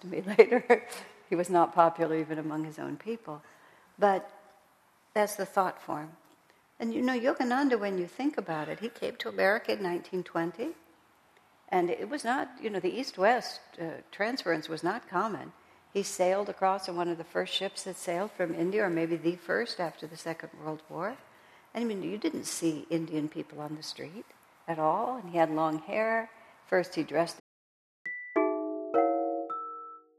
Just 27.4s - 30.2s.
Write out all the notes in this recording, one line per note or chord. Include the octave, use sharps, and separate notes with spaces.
B6
D#4 F#4 G#4 E5
E4 A#4 C#5 F5 F#5
E6